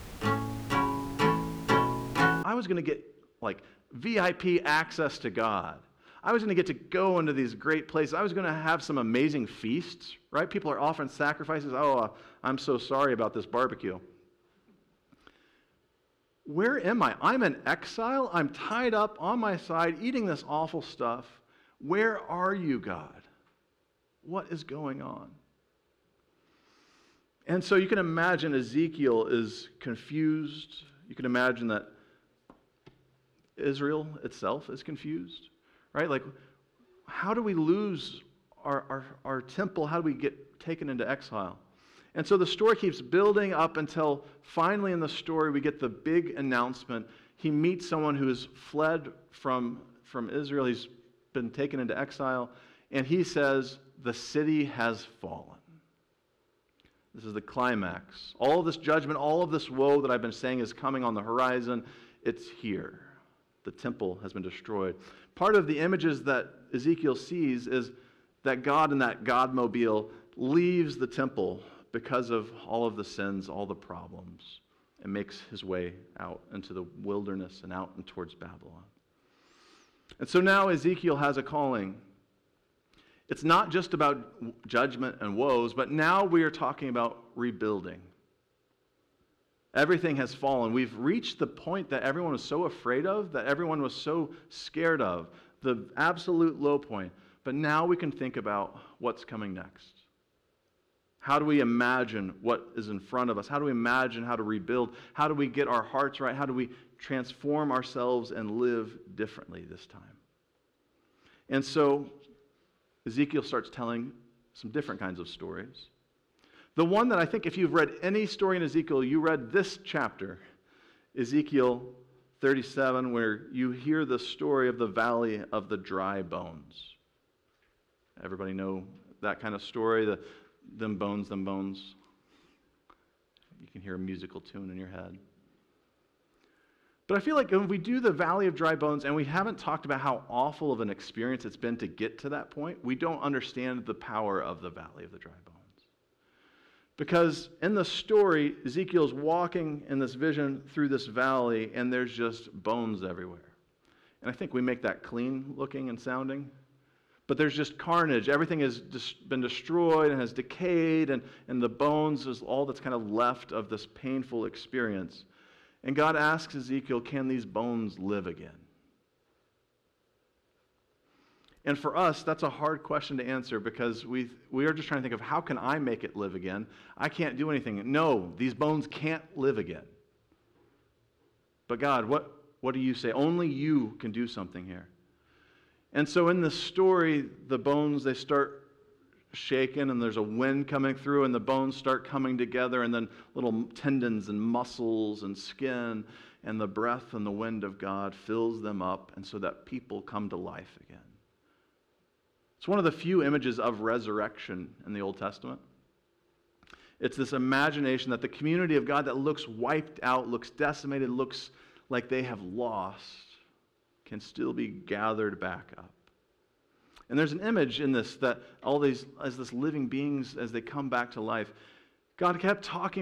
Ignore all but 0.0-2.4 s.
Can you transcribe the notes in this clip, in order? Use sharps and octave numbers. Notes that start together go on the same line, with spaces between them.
A2 A3 C#4
C#3 F#3 C#4 E4
E3 A3 C#4 E4 A4
B2 A3 C#4 E4 A4
E3 C#4 F#4 A4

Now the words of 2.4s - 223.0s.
I was going to get like VIP access to God. I was going to get to go into these great places. I was going to have some amazing feasts, right? People are offering sacrifices. Oh, uh, I'm so sorry about this barbecue. Where am I? I'm in exile. I'm tied up on my side eating this awful stuff. Where are you, God? What is going on? And so you can imagine Ezekiel is confused. You can imagine that Israel itself is confused, right? Like, how do we lose our, our, our temple? How do we get taken into exile? And so the story keeps building up until finally in the story we get the big announcement. He meets someone who has fled from, from Israel. He's been taken into exile, and he says, The city has fallen. This is the climax. All of this judgment, all of this woe that I've been saying is coming on the horizon. It's here. The temple has been destroyed. Part of the images that Ezekiel sees is that God in that Godmobile leaves the temple because of all of the sins, all the problems, and makes his way out into the wilderness and out and towards Babylon. And so now Ezekiel has a calling. It's not just about judgment and woes, but now we are talking about rebuilding. Everything has fallen. We've reached the point that everyone was so afraid of, that everyone was so scared of, the absolute low point. But now we can think about what's coming next. How do we imagine what is in front of us? How do we imagine how to rebuild? How do we get our hearts right? How do we transform ourselves and live differently this time? And so Ezekiel starts telling some different kinds of stories. The one that I think if you've read any story in Ezekiel, you read this chapter, Ezekiel 37, where you hear the story of the valley of the dry bones. Everybody know that kind of story? The, them bones, them bones. You can hear a musical tune in your head. But I feel like when we do the Valley of Dry Bones and we haven't talked about how awful of an experience it's been to get to that point, we don't understand the power of the Valley of the Dry Bones. Because in the story, Ezekiel's walking in this vision through this valley and there's just bones everywhere. And I think we make that clean looking and sounding. But there's just carnage. Everything has been destroyed and has decayed, and, and the bones is all that's kind of left of this painful experience. And God asks Ezekiel, Can these bones live again? And for us, that's a hard question to answer because we, we are just trying to think of how can I make it live again? I can't do anything. No, these bones can't live again. But God, what, what do you say? Only you can do something here. And so in the story, the bones, they start shaken and there's a wind coming through and the bones start coming together and then little tendons and muscles and skin and the breath and the wind of God fills them up and so that people come to life again. It's one of the few images of resurrection in the Old Testament. It's this imagination that the community of God that looks wiped out, looks decimated, looks like they have lost, can still be gathered back up. And there's an image in this that all these, as this living beings, as they come back to life, God kept talking